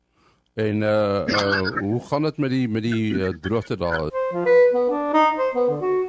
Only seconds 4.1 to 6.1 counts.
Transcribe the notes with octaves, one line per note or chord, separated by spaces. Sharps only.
C5
F3
B4
B3
D4
D#4
C5
B3
D3
F#4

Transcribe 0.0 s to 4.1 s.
En uh uh hoe gaan dit met die met die uh, droogte daar?